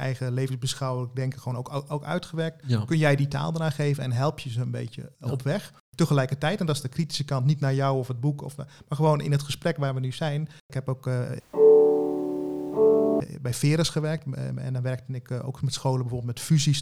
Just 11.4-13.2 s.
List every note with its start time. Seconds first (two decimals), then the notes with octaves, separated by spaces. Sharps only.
11.53 D3 F#3 C4
12.73 G2 D3 F#3 A3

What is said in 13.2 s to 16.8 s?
bij Veres gewerkt eh, en dan werkte ik eh, ook met scholen bijvoorbeeld met fusies